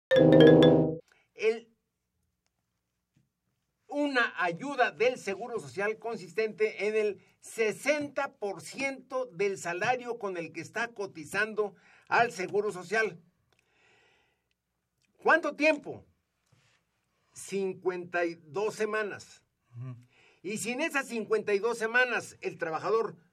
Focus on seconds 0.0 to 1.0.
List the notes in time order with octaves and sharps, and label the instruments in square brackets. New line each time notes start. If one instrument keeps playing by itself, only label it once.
[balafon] C5
[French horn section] E2 C3 D#3 [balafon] B4
[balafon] C5
A#4
B4
B4